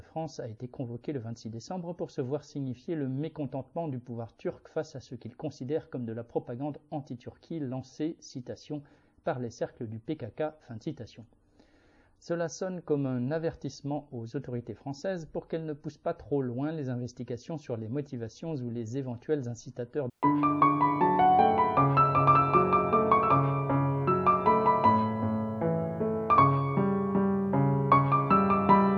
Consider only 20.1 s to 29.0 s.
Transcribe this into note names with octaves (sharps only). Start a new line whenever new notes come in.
D3 B5
D6
D3 C#6
B5
F#3 A5
F#5
A3 G5
B5
C#3 D6
E6
C#3 D6
D6
E6
F#3 D6
D6
A3 D6
C#6
E6
C#3 D6
C#3
F#3 E6
D6
A3 B5
B5
A2 B5
A2
E3
A3
D6
C#3 C#6
G3
G3
C#3
C#3 C#6
D6
G3 E6
D6
G3 B5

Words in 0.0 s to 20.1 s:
France a été convoqué le 26 décembre pour se voir signifier le mécontentement du pouvoir turc face à ce qu'il considère comme de la propagande anti-Turquie lancée, par les cercles du PKK, fin de citation. Cela sonne comme un avertissement aux autorités françaises pour qu'elles ne poussent pas trop loin les investigations sur les motivations ou les éventuels incitateurs